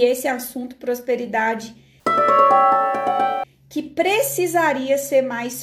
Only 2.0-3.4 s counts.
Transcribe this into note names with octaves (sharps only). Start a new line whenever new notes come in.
E5
D5
C#5
C#5
G5
A5
G5
F#5
G5